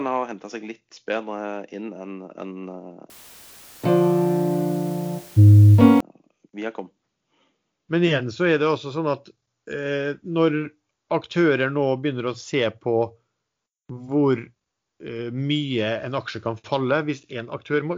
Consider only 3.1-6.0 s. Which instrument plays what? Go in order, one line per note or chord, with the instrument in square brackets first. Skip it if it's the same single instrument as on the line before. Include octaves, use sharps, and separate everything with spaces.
[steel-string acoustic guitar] D3 F3 D4
[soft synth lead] G#2
[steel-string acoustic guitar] A#3 B3 C#4